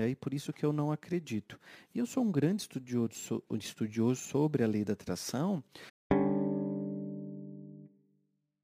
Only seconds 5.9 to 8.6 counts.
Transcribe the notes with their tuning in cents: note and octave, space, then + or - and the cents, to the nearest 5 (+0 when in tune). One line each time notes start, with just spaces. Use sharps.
D3 +20 G3 +15 C#4 +0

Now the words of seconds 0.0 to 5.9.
É aí por isso que eu não acredito. E eu sou um grande estudioso, estudioso sobre a lei da atração,